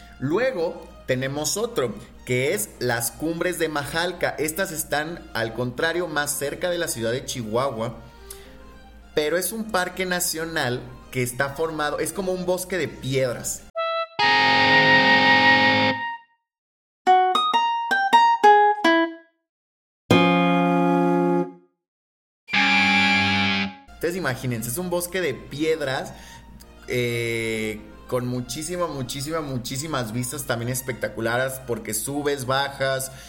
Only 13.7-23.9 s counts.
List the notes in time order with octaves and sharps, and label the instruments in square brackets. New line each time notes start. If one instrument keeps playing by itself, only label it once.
[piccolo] E5
[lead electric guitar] C4 G#4 [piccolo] A#5
[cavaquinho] F#4
D#6
A#5
G5
A#5
G#4
E4
[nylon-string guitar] F3 [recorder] C#4
[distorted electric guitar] G2 [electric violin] C#4 G#5 [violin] D7